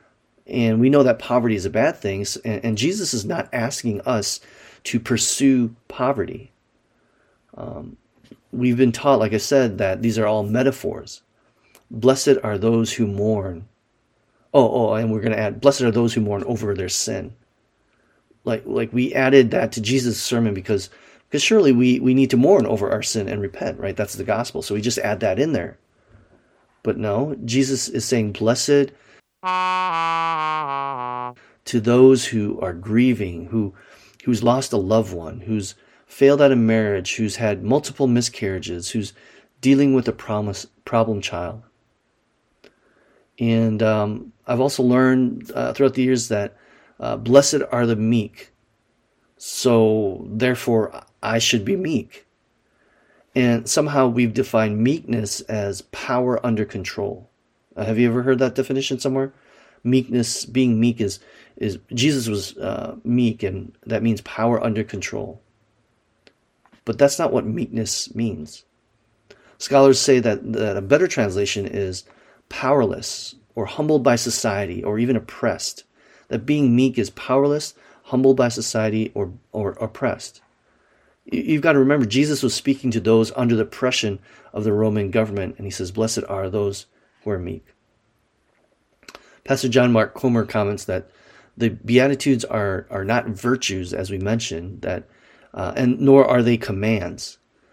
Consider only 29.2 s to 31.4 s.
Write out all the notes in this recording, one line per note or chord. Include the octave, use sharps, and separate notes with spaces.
F#3
E3
D#3
C#3
B2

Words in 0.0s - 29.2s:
And we know that poverty is a bad thing. And, and Jesus is not asking us to pursue poverty. Um, we've been taught, like I said, that these are all metaphors. Blessed are those who mourn. Oh, oh, and we're going to add, blessed are those who mourn over their sin. Like, like we added that to Jesus' sermon because, because surely we, we need to mourn over our sin and repent, right? That's the gospel. So we just add that in there. But no, Jesus is saying, Blessed